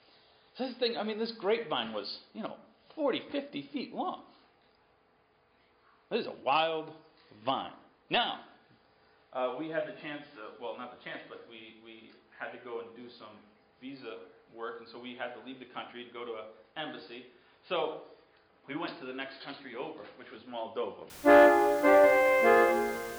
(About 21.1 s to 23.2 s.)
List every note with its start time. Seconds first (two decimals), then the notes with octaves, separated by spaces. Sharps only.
21.25 D4 F4 G#4
21.83 D4 G4 C5
21.93 D5
22.03 C5
22.43 A#3 F4 G#4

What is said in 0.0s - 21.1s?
So this thing, I mean, this grapevine was, you know, 40, 50 feet long. This is a wild vine. Now, uh, we had the chance, to, well, not the chance, but we, we had to go and do some visa work, and so we had to leave the country to go to an embassy. So we went to the next country over, which was Moldova.